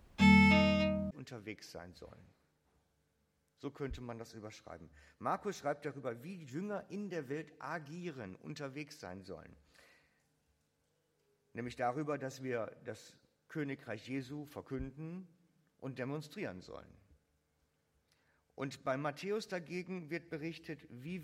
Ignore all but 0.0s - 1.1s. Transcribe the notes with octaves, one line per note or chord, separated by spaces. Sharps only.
F2 D#3 G3 A#3 A4
D#4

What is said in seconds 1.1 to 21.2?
unterwegs sein sollen. So könnte man das überschreiben. Markus schreibt darüber, wie Jünger in der Welt agieren, unterwegs sein sollen. Nämlich darüber, dass wir das Königreich Jesu verkünden und demonstrieren sollen. Und bei Matthäus dagegen wird berichtet, wie